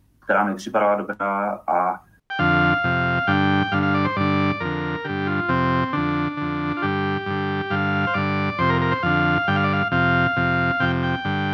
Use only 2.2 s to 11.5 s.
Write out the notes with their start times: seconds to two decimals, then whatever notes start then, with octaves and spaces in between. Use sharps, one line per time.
2.30 G5
2.39 F2 D3 F5
2.84 F2 C3
3.27 G2 D3 G5
3.72 G2 D3 F5
3.83 F5
3.94 D5
4.05 C5
4.16 G2 D3 D5
4.60 F2 D3 A#4
5.04 G2 D3 G4
5.27 F4
5.48 F2 C3 C4
5.93 F2 D3 D4
6.37 F2 D3
6.77 F4
6.82 G2 D3 G4
7.26 G2 D3
7.70 G2 D3 F5
8.07 C5
8.14 G2 D3 D5
8.58 F2 C3 C5
8.70 A#4
8.81 A#4
8.91 C5
9.03 F2 D3 F5
9.47 G2 D3 G5
9.56 F5
9.64 D5
9.73 F5
9.91 F2 C3 F5
10.36 F2 C3
10.80 F2 C3 G5
11.03 G5
11.25 G2 D3